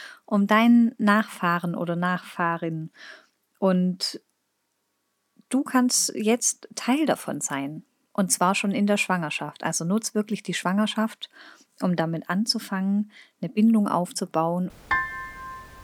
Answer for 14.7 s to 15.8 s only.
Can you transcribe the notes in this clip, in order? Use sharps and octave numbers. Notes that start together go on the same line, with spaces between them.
C6 G6 A6 C7